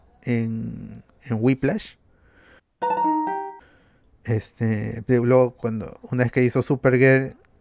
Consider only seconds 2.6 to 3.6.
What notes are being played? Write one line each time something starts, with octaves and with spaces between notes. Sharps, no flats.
B4 A#5
A5
A#5
D#4
G4